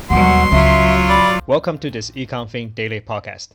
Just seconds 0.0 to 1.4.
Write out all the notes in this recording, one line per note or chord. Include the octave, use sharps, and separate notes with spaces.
D#2 B2 F#3 G3 F#5 C6
C#2 F#3 F4 E5
D5 B5